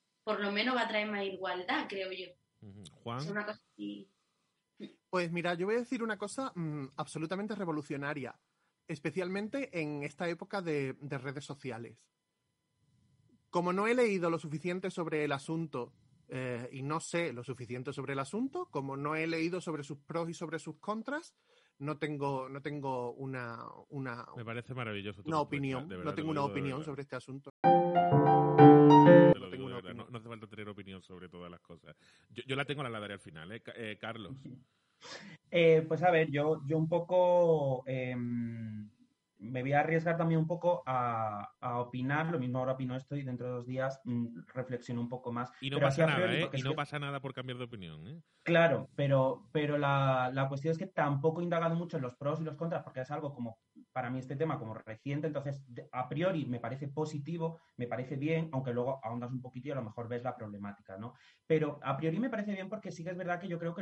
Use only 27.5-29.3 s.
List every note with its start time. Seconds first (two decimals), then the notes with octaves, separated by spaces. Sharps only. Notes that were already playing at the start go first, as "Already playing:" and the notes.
27.64 F3 G5
27.95 F5
28.11 D2
28.26 G5
28.58 D3 G5
28.90 A#5
29.06 F3